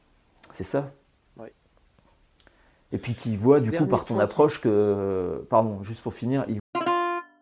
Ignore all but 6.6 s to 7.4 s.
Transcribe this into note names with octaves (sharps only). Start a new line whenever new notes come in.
F4
E4
F4